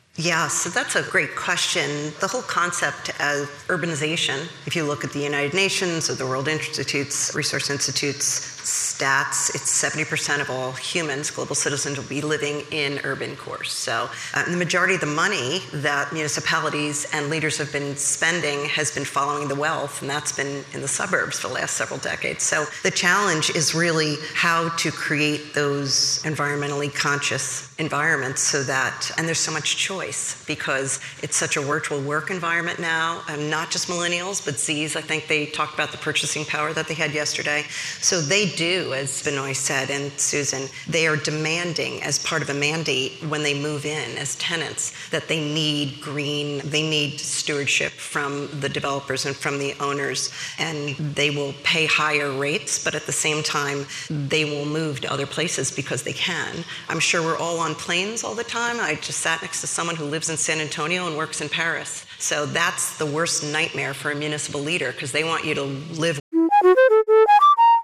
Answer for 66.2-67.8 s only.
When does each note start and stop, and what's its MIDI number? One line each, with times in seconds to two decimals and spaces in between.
66.34 66.50 64
66.50 66.62 80
66.63 66.74 66
66.76 66.87 72
66.90 67.01 69
67.08 67.26 69
67.27 67.37 80
67.41 67.53 86
67.58 67.74 82